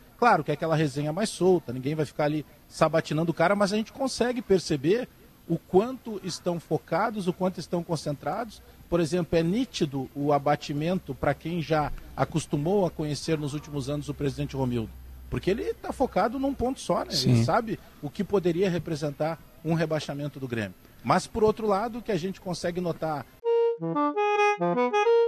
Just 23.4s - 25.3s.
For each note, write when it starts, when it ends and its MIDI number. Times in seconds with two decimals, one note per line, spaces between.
23.45 23.70 70
23.80 23.93 52
23.95 24.08 62
24.16 24.35 68
24.37 24.51 68
24.60 24.71 53
24.75 24.86 59
24.93 25.05 68
25.05 25.25 70